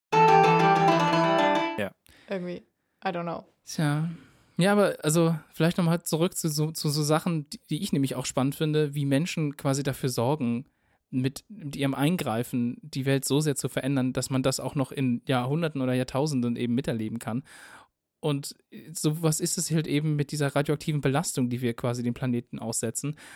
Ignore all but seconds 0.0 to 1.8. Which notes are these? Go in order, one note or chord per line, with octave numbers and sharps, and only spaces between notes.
E2 A4
E2 G4
E3 A4
G3 G4
E2 G4
E2 E4
D4
E3
E4
G3
G2 D4
E4